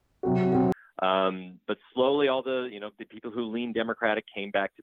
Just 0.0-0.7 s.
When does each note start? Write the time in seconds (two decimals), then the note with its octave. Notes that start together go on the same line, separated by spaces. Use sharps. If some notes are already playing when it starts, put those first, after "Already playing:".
0.23 C3 F#3 C4 F#4
0.52 C3 F#3 C4 F#4